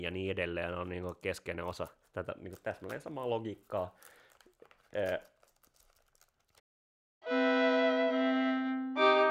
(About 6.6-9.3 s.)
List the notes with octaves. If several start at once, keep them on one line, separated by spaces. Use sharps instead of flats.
C4 B4 E5
C4
D#4 G4 D6